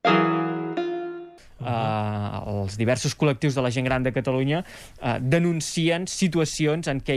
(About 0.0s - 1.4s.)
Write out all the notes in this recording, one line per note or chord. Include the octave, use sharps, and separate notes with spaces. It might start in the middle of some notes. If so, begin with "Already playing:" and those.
E3 F#3 G#4 A#4 F5
F4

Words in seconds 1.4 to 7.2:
eh, els diversos col·lectius de la gent gran de Catalunya eh, denuncien situacions en què